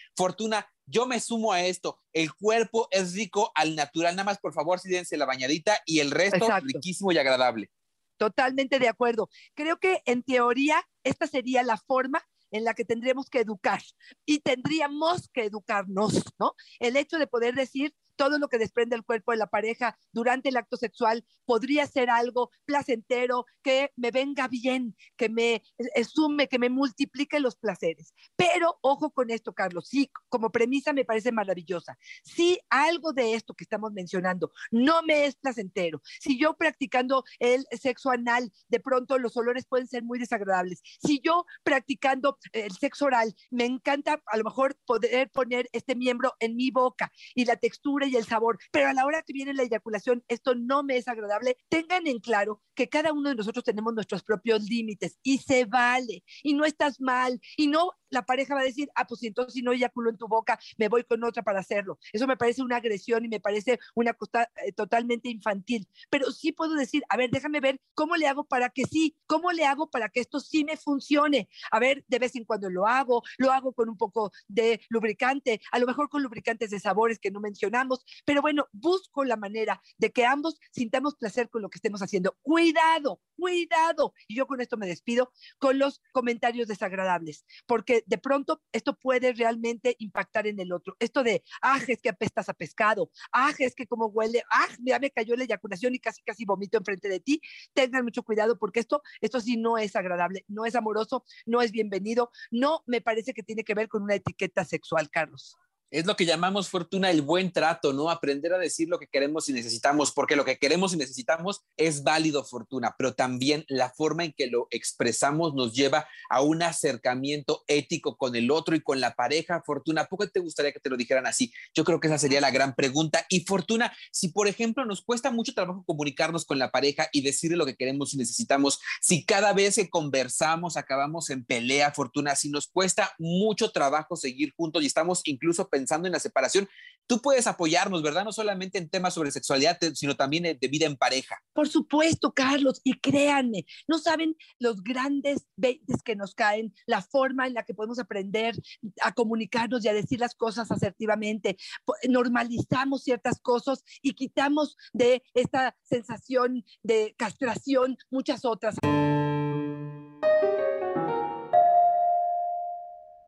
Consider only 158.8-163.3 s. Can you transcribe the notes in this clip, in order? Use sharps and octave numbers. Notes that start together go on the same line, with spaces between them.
D3
D#5
G4
C#5
F#4
E3
A#4
D#5 F5